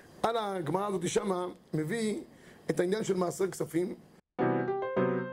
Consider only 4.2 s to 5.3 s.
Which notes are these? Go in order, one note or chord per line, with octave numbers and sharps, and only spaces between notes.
C3 E3 G3 B3 F#4
G4
C5
C3 F#3 B3 C5